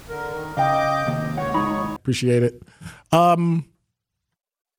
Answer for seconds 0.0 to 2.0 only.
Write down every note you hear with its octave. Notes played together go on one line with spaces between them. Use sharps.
D3 A#4
D#3
C#3 D#5 F5 G5 D6 G6
C3 D#3 A#3
C#2 C#5 F#5
G#1 G#3 D#4 B5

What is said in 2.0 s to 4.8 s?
Appreciate it. Um,